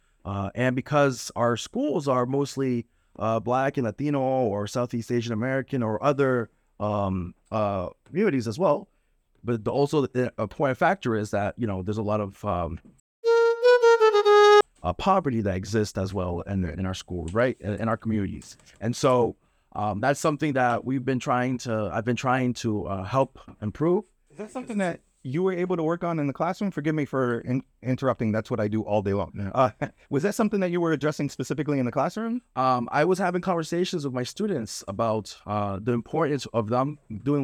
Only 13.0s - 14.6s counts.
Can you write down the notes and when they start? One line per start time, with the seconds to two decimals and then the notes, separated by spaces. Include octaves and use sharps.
13.25 A#4
13.63 B4
13.81 A#4
14.00 A4
14.12 G#4
14.24 G#4